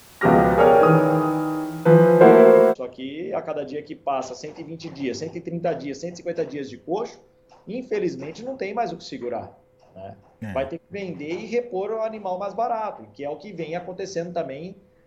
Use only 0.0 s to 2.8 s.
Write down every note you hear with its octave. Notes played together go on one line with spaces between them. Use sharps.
C#2 B2 F3 G4 F6 A#6
G#4 A#4 C#5 D5 G5 F6
D#3 E3 D#6
E3 F3 B4
A3 A#3 E4 F#4 A#4 C5